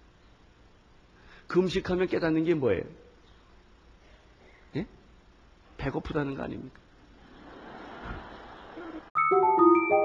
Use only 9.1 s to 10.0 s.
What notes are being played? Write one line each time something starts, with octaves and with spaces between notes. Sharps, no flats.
D#6 E6 C#7
F#4 G4 F#5
A5
E4 F4 A#5 D#6
D7
G#4 D#5 G5